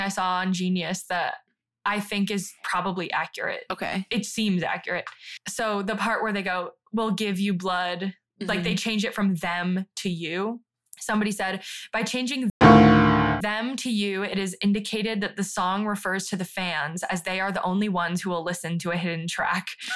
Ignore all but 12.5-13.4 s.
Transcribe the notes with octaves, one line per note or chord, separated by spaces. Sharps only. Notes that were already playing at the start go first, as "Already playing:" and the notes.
D2 A2 D3 D#3 F4 C#6